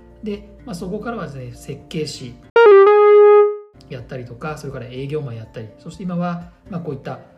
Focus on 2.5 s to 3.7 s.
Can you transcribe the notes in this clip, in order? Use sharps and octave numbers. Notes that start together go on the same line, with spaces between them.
A#4
G#4
G4
G#4